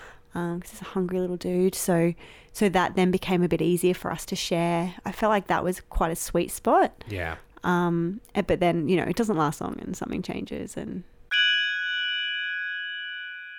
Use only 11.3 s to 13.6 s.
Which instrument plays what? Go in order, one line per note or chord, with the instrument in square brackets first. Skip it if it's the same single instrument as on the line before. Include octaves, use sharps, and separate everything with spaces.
[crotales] F#6 G#6 D7 D#7 F#7